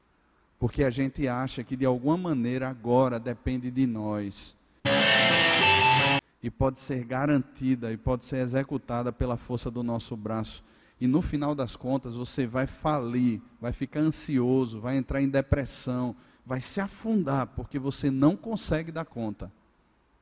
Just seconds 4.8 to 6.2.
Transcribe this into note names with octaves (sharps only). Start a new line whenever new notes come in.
C#2
A3 C4
E3 C4
G4 A5
C3 A5
C#3